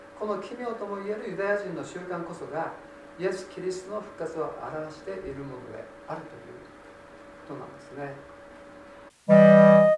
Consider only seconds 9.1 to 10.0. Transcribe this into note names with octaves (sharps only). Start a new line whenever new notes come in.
E3 G3 D#5